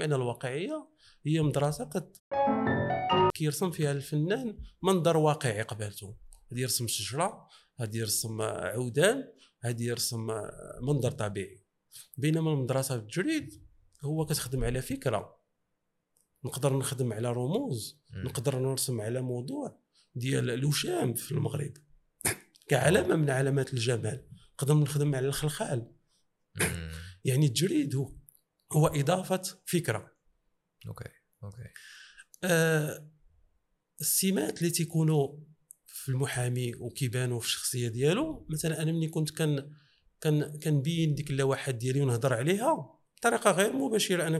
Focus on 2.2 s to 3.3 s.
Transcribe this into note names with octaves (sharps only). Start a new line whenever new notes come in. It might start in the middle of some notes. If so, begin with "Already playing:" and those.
C#5 G#5
A3 C4
F1 A6
F#5
G#1 F#4 C5 A#5 D#6 F7